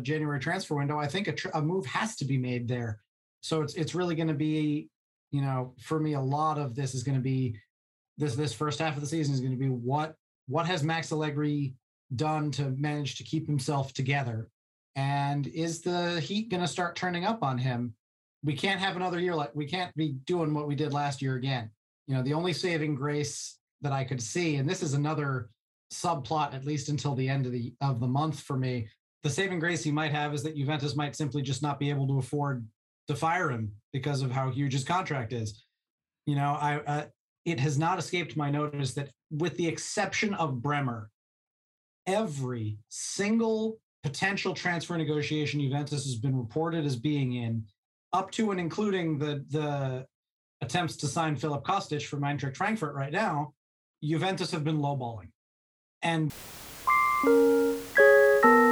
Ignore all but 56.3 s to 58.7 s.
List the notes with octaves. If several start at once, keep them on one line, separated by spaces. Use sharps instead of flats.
C6 D6 C7
C#4 A#4
G#4 C#5 G#6 B6
B3 A#4 A5 E6 A#6